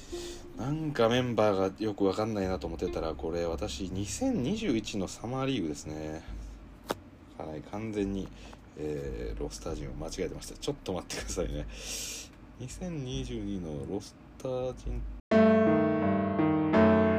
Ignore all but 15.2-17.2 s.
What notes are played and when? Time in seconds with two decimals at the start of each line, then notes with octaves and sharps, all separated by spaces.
15.31 G2 A3
15.66 D#3
16.02 G2
16.39 D#3
16.73 F#2 A3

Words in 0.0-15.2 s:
あなんかメンバーがよくわかんないなと思ってたらこれ私2021のサマーリーグですね。はい完全に、えーロスター陣を間違えてました。ちょっと待ってくださいね。2022のロスター陣っ